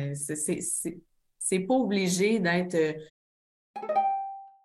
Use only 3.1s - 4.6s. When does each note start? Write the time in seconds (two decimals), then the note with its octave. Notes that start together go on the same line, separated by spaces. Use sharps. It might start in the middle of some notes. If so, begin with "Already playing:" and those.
3.76 G#5
3.82 A4
3.89 D#5
3.96 G5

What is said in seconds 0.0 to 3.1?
c'est c'est pas obligé d'être euh,